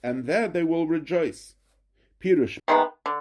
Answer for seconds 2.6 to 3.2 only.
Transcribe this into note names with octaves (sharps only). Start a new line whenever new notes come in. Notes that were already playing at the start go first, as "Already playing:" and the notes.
C3 D#3 G#3 B3
D3